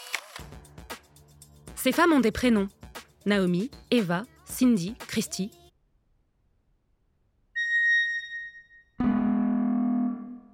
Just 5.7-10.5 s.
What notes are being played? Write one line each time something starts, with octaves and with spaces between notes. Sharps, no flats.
A#6
G#3 B3